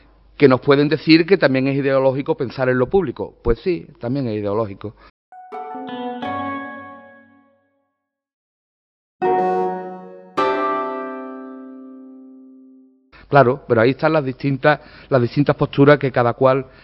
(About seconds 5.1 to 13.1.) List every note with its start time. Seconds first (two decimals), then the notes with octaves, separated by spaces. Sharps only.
5.32 F#5
5.52 A4 F#5 B5 D6 F#6
5.70 C4 A5
5.89 B3
6.22 G2 A#3 C#4 C#5 D5 F#5
9.22 G#1 F#4 A#4
9.38 F#3
10.37 C4 D4 G4 E5